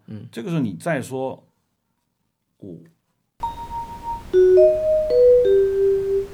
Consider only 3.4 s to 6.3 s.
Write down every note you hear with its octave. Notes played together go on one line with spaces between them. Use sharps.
A#5
F#4
D#5
B4
G4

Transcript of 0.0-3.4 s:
嗯，这个时候你再说，我